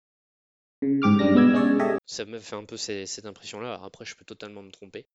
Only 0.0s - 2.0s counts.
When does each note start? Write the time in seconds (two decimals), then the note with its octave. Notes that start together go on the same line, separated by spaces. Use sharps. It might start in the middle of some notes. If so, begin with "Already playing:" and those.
0.82 C#3
1.02 G#2 G4 D6 F6
1.19 F#2 G3 D4 A#6
1.34 B2 G#3 B3 E6 G#6
1.53 G#3 C#4 G#4 C#5 D5
1.79 G4 A4 C#5 D#5 E5